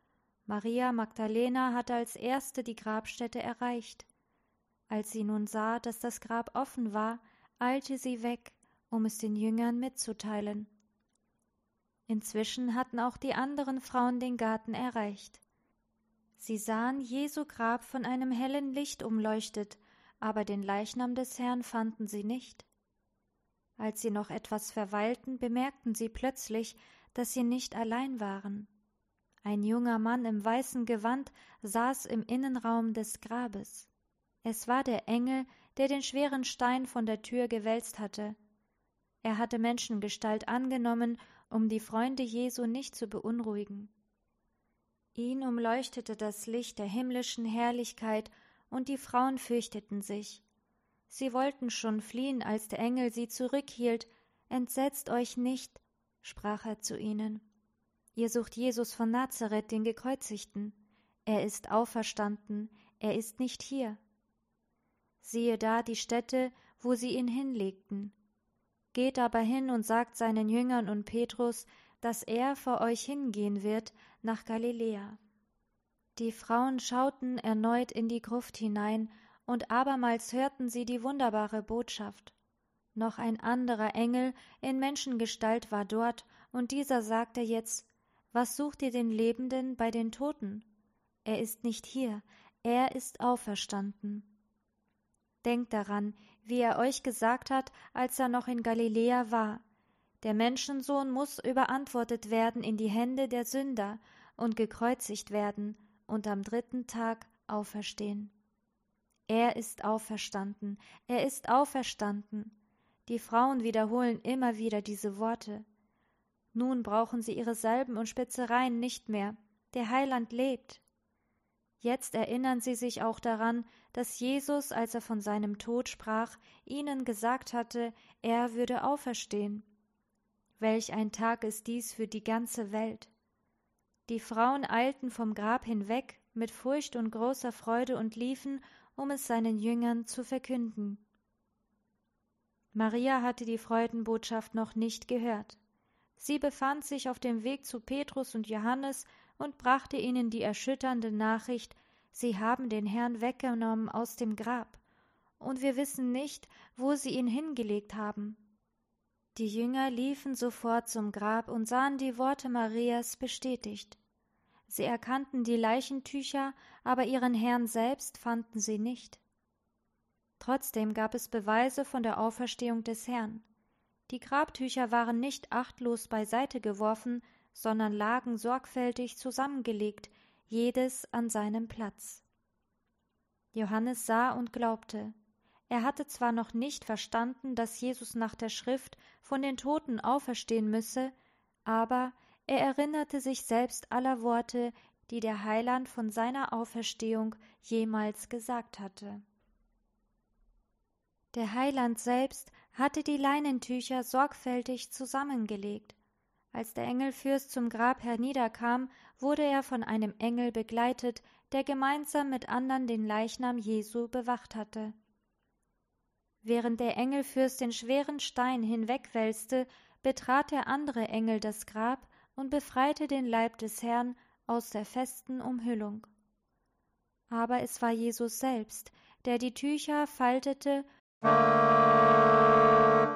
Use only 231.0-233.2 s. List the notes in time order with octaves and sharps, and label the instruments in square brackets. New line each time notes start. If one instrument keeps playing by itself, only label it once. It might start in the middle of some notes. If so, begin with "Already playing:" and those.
[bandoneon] D3 A3 A#3